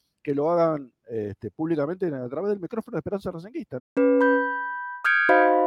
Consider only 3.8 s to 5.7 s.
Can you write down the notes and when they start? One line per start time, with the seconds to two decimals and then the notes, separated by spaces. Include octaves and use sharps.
3.97 C#4 B4
4.21 B5 G6
5.04 D#6 F6 G6 G#6 C#7 D7
5.29 D#4 F#4 C5 D#5 F5 B5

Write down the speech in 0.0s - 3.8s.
que lo hagan este, públicamente a través del micrófono de Esperanza Racinguista.